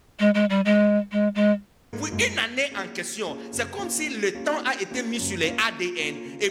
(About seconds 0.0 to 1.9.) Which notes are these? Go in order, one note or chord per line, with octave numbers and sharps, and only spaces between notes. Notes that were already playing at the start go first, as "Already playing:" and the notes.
G#3
G#3
G3
G#3
G#3
G#3